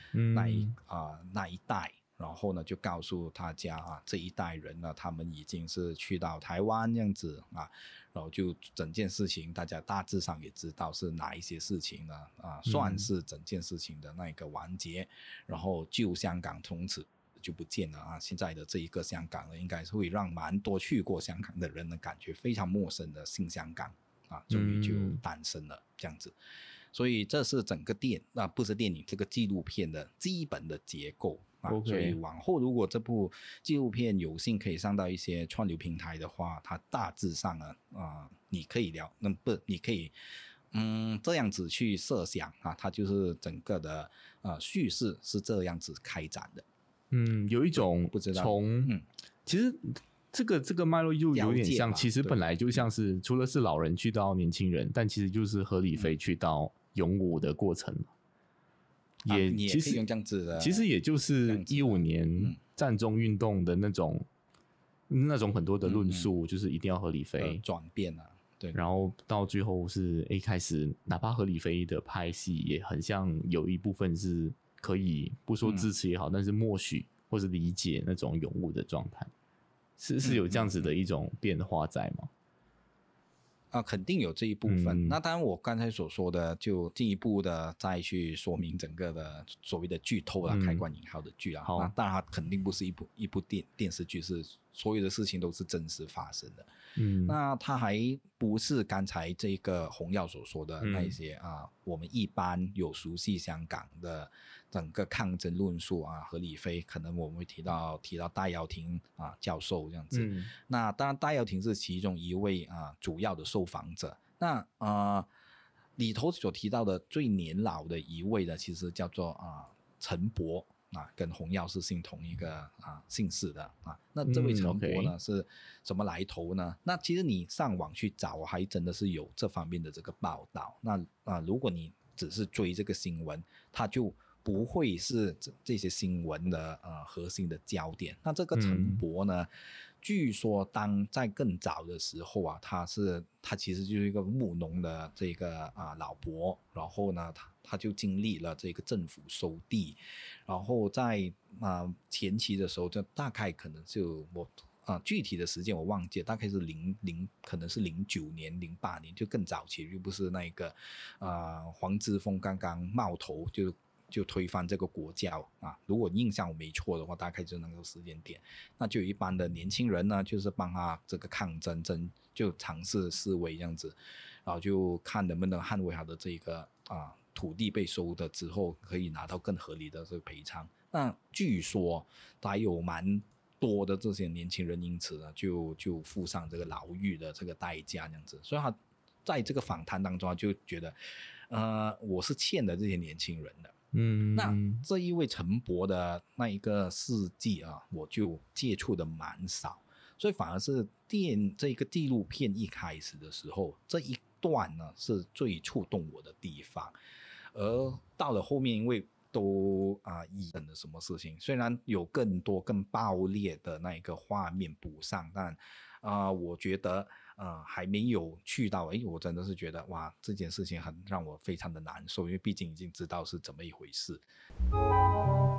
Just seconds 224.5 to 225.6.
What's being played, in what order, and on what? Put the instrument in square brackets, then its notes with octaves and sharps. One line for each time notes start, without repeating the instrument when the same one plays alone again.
[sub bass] B1
[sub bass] F#2 [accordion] A2 G#4 D#6
[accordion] G5 B5
G#3
[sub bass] C3 [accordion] G3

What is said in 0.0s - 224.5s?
那一啊那一代。然后呢，就告诉大家啊，这一代人呢，他们已经是去到台湾这样子啊。然后就整件事情，大家大致上也知道是哪一些事情呢？啊，算是整件事情的那一个完结。然后旧香港从此。就不见了啊！现在的这一个香港呢，应该是会让蛮多去过香港的人呢感觉非常陌生的新香港啊，终于就诞生了这样子。所以这是整个电啊，不是电影，这个纪录片的基本的结构啊。所以往后如果这部纪录片有幸可以上到一些串流平台的话，它大致上呢啊，你可以聊，那不你可以嗯这样子去设想啊，它就是整个的呃叙事是这样子开展的。嗯，有一种不知道。从，其实这个这个脉络就有点像，其实本来就像是除了是老人去到年轻人，但其实就是何李飞去到勇武的过程也其实用这样子的，其实也就是一五年战中运动的那种那种很多的论述，就是一定要何李飞转变啊，对，然后到最后是一开始，哪怕何李飞的拍戏也很像有一部分是。可以不说支持也好，但是默许或者理解那种永物的状态，是是有这样子的一种变化在吗？啊，肯定有这一部分。那当然，我刚才所说的，就进一步的再去说明整个的所谓的剧透了，开关引号的剧啊。那当然，它肯定不是一部一部电电视剧，是所有的事情都是真实发生的。嗯，那他还不是刚才这个洪耀所说的那一些啊，我们一般有熟悉香港的整个抗争论述啊，何李飞可能我们会提到提到戴耀廷啊教授这样子。那当然，戴耀廷是其中一位啊主要的受访者。那啊里头所提到的最年老的一位呢，其实叫做啊陈伯。啊，跟洪耀是姓同一个啊姓氏的啊。那这位陈伯呢是什么来头呢？那其实你上网去找，还真的是有这方面的这个报道。那啊，如果你只是追这个新闻，他就不会是这这些新闻的呃核心的焦点。那这个陈伯呢？据说，当在更早的时候啊，他是他其实就是一个务农的这个啊老伯，然后呢，他他就经历了这个政府收地，然后在啊前期的时候，就大概可能就我啊具体的时间我忘记了，大概是零零可能是零九年、零八年，就更早期，又不是那个啊黄之锋刚刚冒头就。就推翻这个国教啊！如果印象没错的话，大概就那个时间点，那就一般的年轻人呢，就是帮他这个抗争，争就尝试示威这样子，然后就看能不能捍卫他的这个啊土地被收的之后，可以拿到更合理的这个赔偿。那据说还有蛮多的这些年轻人因此呢，就就付上这个牢狱的这个代价这样子。所以他在这个访谈当中就觉得，呃，我是欠的这些年轻人的。嗯，那这一位陈伯的那一个事迹啊，我就接触的蛮少，所以反而是电这个纪录片一开始的时候这一段呢是最触动我的地方，而到了后面，因为都啊以等的什么事情，虽然有更多更爆裂的那一个画面补上，但啊，我觉得。呃，还没有去到，哎，我真的是觉得哇，这件事情很让我非常的难受，因为毕竟已经知道是怎么一回事，